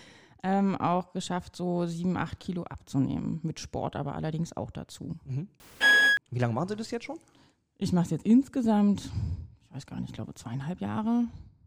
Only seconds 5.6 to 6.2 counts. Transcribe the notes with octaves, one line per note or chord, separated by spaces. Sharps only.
G#6